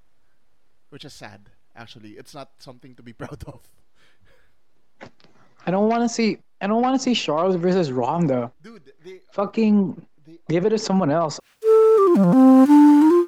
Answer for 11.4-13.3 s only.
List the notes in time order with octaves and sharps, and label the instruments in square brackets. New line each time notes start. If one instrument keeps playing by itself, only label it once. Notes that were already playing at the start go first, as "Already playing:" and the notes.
[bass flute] A4
G4
F4
G3
F3
C4
D4
D#4
F4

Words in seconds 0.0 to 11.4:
which is sad. Actually, it's not something to be proud of, I don't want to see. I don't want to see Charlotte versus Ronda. dude. They Fucking they give it to someone else.